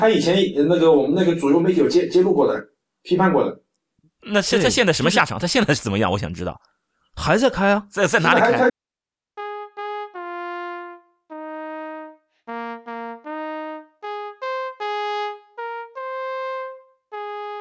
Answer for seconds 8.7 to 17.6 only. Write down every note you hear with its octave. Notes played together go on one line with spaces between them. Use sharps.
G#4
G#4
F4
D#4
A#3
A#3
D#4
G#4
C5
G#4
A#4
C5
G#4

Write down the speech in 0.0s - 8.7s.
他以前那个我们那个主流媒体有揭揭露过的，批判过的。那现在现在什么下场？他现在是怎么样？我想知道。还在开啊，在在哪里开？